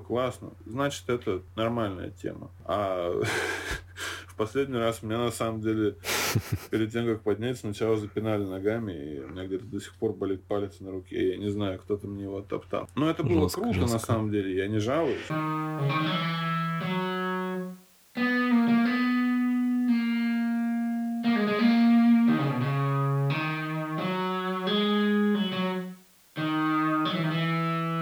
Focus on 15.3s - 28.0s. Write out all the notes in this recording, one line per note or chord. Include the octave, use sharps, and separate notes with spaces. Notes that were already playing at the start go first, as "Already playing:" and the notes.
Already playing: D#3
C#3
D#3
D#3
F#3
E3
F#3
B3
A#3
A#3
B3
A#3
A#3
G#3
G#3
A#3
D#3
C#3
B2
C#3
D#3
F#3
G#3
F#3
F#3
D#3
F#3
E3
D#3
E3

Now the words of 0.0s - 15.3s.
классно, значит, это нормальная тема. А в последний раз меня на самом деле перед тем, как поднять, сначала запинали ногами, и у меня где-то до сих пор болит палец на руке. Я не знаю, кто-то мне его топтал. Но это было жестко, круто жестко. на самом деле, я не жалуюсь,